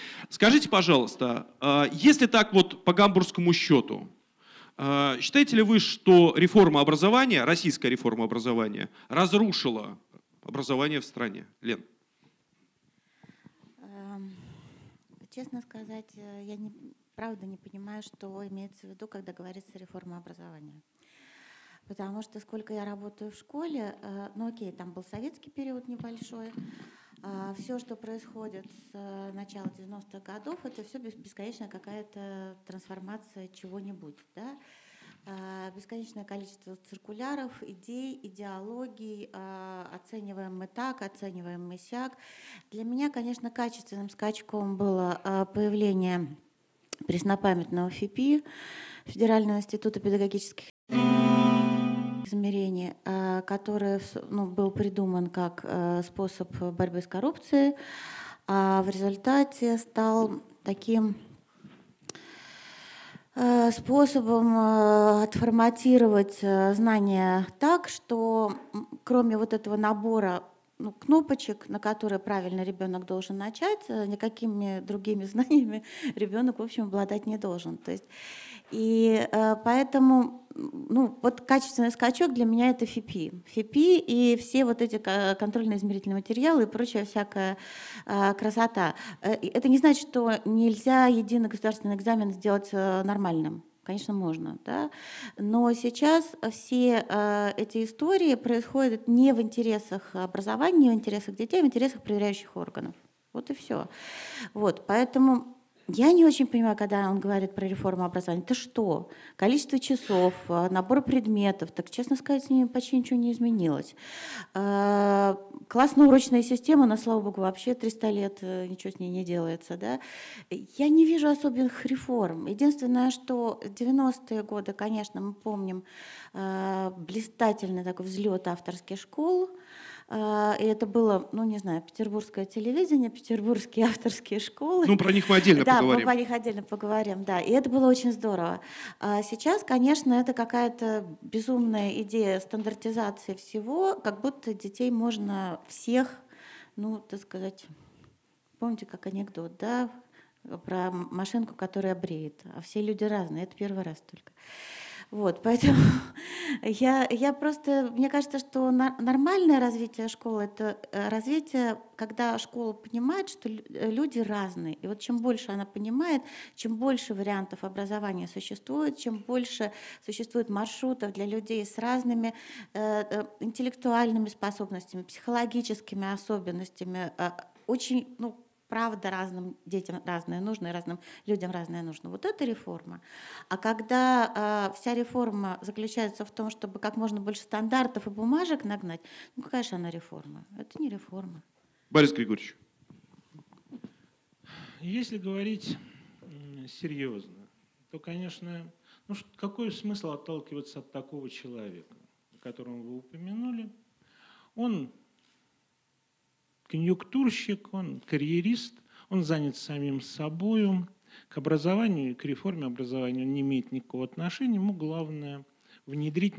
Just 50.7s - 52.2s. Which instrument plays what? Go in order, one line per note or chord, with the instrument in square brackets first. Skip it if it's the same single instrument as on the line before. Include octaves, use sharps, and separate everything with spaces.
[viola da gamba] C3 A3 B3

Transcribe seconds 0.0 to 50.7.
Скажите, пожалуйста, а, если так вот по гамбургскому счету, а, считаете ли вы, что реформа образования, российская реформа образования, разрушила образование в стране? Лен. Эм, честно сказать, э, я не, правда не понимаю, что имеется в виду, когда говорится реформа образования. Потому что сколько я работаю в школе, э, ну окей, там был советский период небольшой, а все, что происходит с э, начала 90-х годов, это все бесконечная какая-то трансформация чего-нибудь. Да? А, бесконечное количество циркуляров, идей, идеологий, а, оцениваем мы так, оцениваем мы сяк. Для меня, конечно, качественным скачком было появление преснопамятного ФИПИ, Федерального института педагогических